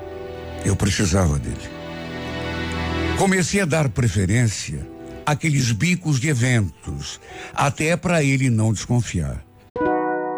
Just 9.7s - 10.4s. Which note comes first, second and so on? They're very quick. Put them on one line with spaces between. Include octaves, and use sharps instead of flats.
B4 D#4 F#4